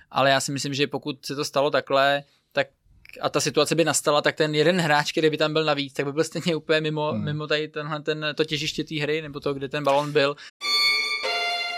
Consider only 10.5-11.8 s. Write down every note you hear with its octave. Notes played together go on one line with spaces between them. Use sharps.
D6 C#7
F5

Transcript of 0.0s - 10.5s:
ale já si myslím, že pokud se to stalo takhle, tak a ta situace by nastala, tak ten jeden hráč, který by tam byl navíc, tak by byl stejně úplně mimo, hmm. mimo tady tenhle, ten, to těžiště té hry, nebo to, kde ten balon byl,